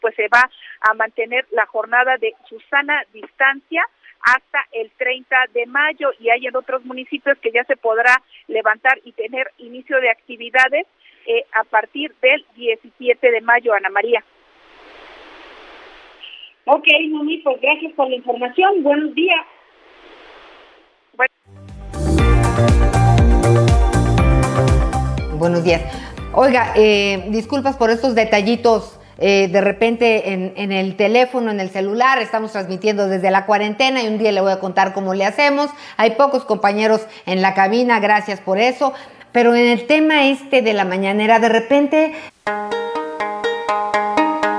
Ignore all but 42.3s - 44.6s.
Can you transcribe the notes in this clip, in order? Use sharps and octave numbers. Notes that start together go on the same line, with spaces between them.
G#3
A#4
D#4
G#3
A#4
G#3
G#3
D#4
G#3